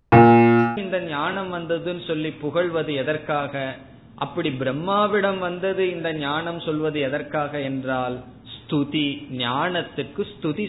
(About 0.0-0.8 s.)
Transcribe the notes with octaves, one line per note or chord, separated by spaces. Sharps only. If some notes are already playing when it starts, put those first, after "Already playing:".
A#2